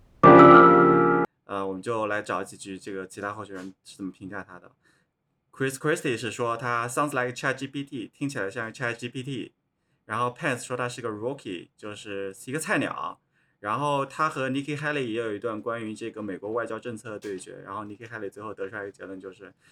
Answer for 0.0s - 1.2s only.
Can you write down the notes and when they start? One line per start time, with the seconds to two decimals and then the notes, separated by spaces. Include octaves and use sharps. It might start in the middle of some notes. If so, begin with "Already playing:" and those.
0.23 C#3 F3 A#3 D4 G4 D6
0.39 E6
0.54 F6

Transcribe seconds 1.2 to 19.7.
呃，我们就来找几句这个其他候选人是怎么评价他的。Chris Christie 是说他 sounds like ChatGPT，听起来像 ChatGPT。然后 Pence 说他是个 rookie，就是一个菜鸟。然后他和 Nikki Haley 也有一段关于这个美国外交政策的对决，然后 Nikki Haley 最后得出来一个结论，就是